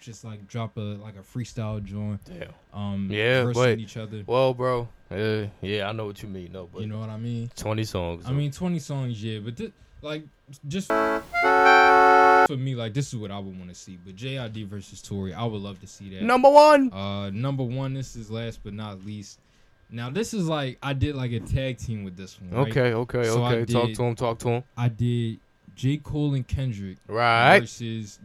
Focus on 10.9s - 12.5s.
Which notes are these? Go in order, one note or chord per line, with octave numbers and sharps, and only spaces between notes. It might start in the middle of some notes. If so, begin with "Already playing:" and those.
Already playing: A3 C#4 E4
F5
C#4 F#4 A4 F#5
G5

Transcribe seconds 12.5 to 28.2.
for me, like, this is what I would want to see. But JID versus Tory, I would love to see that. number one. Uh, number one, this is last but not least. Now, this is like, I did like a tag team with this one. Right? Okay, okay, So okay. Talk to him. Talk to him. I did J. Cole and Kendrick Right. versus